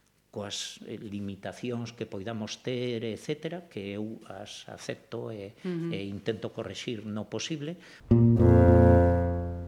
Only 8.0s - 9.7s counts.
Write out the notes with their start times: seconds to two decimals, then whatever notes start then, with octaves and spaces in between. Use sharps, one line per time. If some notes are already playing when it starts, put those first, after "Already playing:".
8.11 A#2
8.39 F2 A#2
8.68 A#2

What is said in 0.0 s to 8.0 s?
coas eh, limitacións que poidamos ter, etc., que eu as acepto e, uh -huh. e intento corregir no posible,